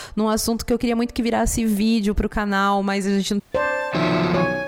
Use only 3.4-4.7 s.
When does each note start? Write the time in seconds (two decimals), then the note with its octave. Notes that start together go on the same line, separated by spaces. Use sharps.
3.55 C5 D5 A5
3.95 B1 D#3 F3 F#3 E5
4.34 C#5 G#5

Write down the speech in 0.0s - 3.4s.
num assunto que eu queria muito que virasse vídeo pro canal, mas a gente não